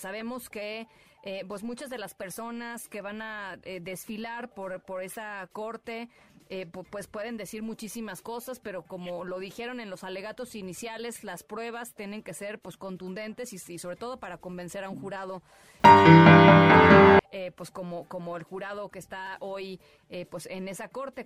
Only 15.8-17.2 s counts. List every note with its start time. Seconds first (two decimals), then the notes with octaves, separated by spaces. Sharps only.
15.84 G2 A#5
16.05 E3
16.26 G2
16.48 G2
16.70 F2
16.90 G3